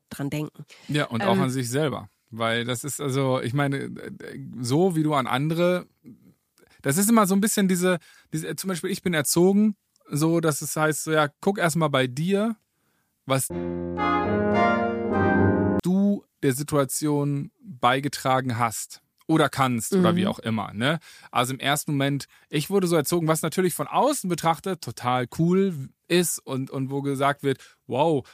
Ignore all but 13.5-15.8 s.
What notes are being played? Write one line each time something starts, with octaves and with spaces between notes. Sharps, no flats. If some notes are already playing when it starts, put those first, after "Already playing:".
Already playing: F2 F3
D4 F4 G#4
G#2 G#3
A#2 A#3 F4 A#4 D5 F5
G#3
G2 G3 D#4 G4 C5 D#5 G5
F2 F3
G2 G3
G#2 G#3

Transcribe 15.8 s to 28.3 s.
du der Situation beigetragen hast oder kannst oder wie auch immer, ne? Also im ersten Moment, ich wurde so erzogen, was natürlich von außen betrachtet total cool ist und, und wo gesagt wird, wow,